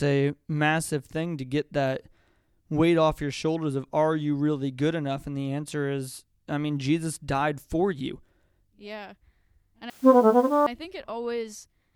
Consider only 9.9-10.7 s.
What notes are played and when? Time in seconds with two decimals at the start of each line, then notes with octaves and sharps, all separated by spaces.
10.03 C4
10.13 B3
10.22 A3
10.33 B3
10.42 C4
10.48 D4